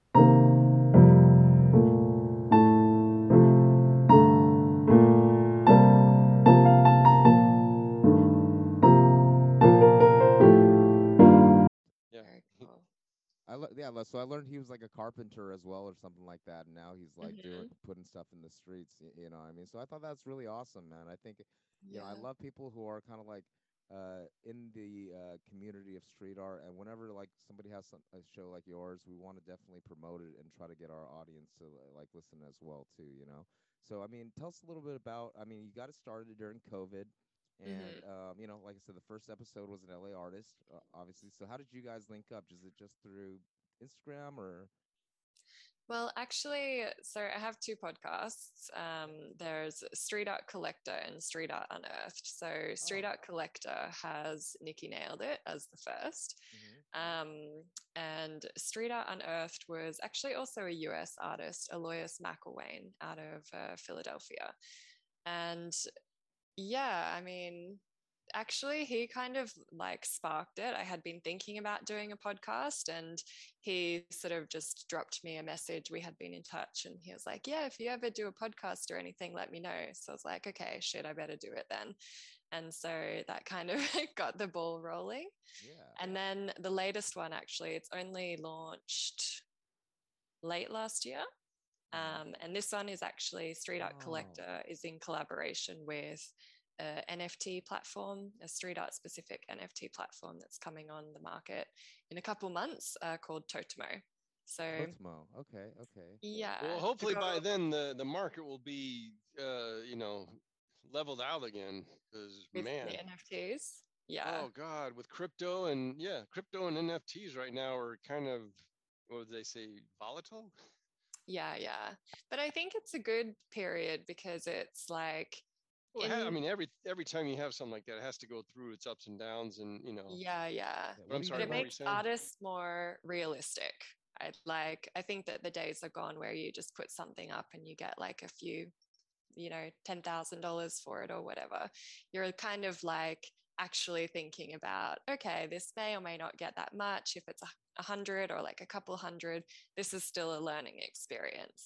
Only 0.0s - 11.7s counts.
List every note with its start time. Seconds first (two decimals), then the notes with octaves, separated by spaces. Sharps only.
0.15 C3 D#3 A#3 A#5
0.94 F2 C3 G3 A#3
1.73 A#2 A3
2.51 A2 A3 A5
3.30 C3 F3 A3
4.09 G2 D3 A3 A#5
4.87 A#2 A3
5.67 C3 G3 A#3 A5
6.46 C3 F3 A#3 A5
6.65 F5
6.85 A5
7.05 A#5
7.25 A#2 F3 A#3 A5
8.04 G2 D#3 A3
8.83 C3 F3 A#3 A#5
9.61 A#2 F3 A#3 A5
9.81 A#4
10.00 A#4
10.20 C5
10.40 A2 F3 A3 G4
11.19 G2 D#3 G3 A#3 F4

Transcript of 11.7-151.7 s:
yeah. Very cool. I le- yeah, so I learned he was like a carpenter as well or something like that, and now he's like doing putting stuff in the streets. You know, what I mean, so I thought that's really awesome, man. I think you know I love people who are kind of like uh in the uh community of street art, and whenever like somebody has some, a show like yours, we want to definitely promote it and try to get our audience to like listen as well too. You know, so I mean, tell us a little bit about. I mean, you got it started during COVID. And um, you know, like I said, the first episode was an LA artist, uh, obviously. So how did you guys link up? Is it just through Instagram or? Well, actually, so I have two podcasts. Um, there's Street Art Collector and Street Art Unearthed. So Street Oh. Art Collector has Nikki Nailed It as the first. Um, and Street Art Unearthed was actually also a US artist, Aloysius McElwain out of uh, Philadelphia. And yeah, I mean, actually, he kind of like sparked it. I had been thinking about doing a podcast and he sort of just dropped me a message. We had been in touch and he was like, Yeah, if you ever do a podcast or anything, let me know. So I was like, Okay, shit, I better do it then. And so that kind of got the ball rolling. Yeah. And then the latest one, actually, it's only launched late last year. Um, and this one is actually Street Art Oh. Collector is in collaboration with a NFT platform, a street art specific NFT platform that's coming on the market in a couple months uh, called Totomo. So Cosmo. Okay. Okay. yeah. Well, hopefully by then the the market will be uh, you know leveled out again because man, the NFTs. Yeah. oh god, with crypto and yeah, crypto and NFTs right now are kind of what would they say volatile? Yeah, yeah. But I think it's a good period because it's like, Well, it ha- I mean, every every time you have something like that, it has to go through its ups and downs, and you know. yeah, yeah. Yeah, I'm what do you sorry, But it what were you makes artists more realistic. I like, I think that the days are gone where you just put something up and you get like a few, you know, $10,000 for it or whatever. You're kind of like actually thinking about, okay, this may or may not get that much. If it's a hundred or like a couple hundred, this is still a learning experience.